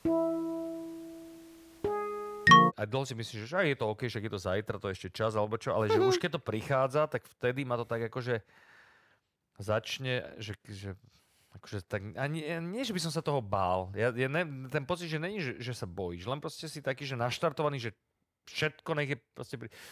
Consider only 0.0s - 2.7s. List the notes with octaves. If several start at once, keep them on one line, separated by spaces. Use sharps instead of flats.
E4
G#4
D3 F3 A#3 C#6 A#6